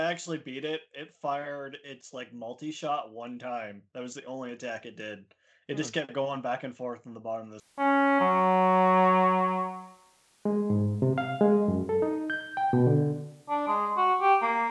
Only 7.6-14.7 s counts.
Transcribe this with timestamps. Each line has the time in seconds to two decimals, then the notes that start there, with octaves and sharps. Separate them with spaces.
7.79 C#4
8.20 F#3
10.45 G#3
10.70 G#2
11.02 C3
11.18 F5
11.41 G#3
11.68 F#2
11.89 A4
12.02 D#4
12.30 G6
12.57 G5
12.73 B2
12.87 D3
13.49 D4
13.68 G#3
13.97 F#4
14.21 G4
14.42 A#3